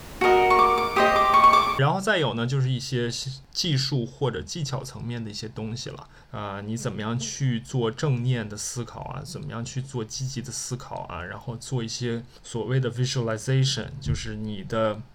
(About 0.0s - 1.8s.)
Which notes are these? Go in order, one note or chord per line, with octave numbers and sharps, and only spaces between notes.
F#4 A#4 D#5
C#6
D6
D6
G4 C5 D#5 D#6
D6
C#6
C#6
D6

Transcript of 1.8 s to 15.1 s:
然后再有呢，就是一些技术或者技巧层面的一些东西了啊，你怎么样去做正念的思考啊？怎么样去做积极的思考啊？然后做一些所谓的 visualization，就是你的。